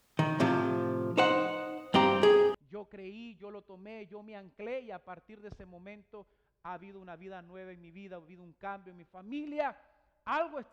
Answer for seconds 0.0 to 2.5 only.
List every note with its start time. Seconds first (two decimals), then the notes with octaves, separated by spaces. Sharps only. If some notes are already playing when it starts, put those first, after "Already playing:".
0.19 D#3
0.40 A2 C3 F3
1.18 D#4 C5 F#5
1.94 G2 C4 G4 A#5
2.23 G#4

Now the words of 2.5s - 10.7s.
Yo creí, yo lo tomé, yo me anclé y a partir de ese momento ha habido una vida nueva en mi vida, ha habido un cambio en mi familia. Algo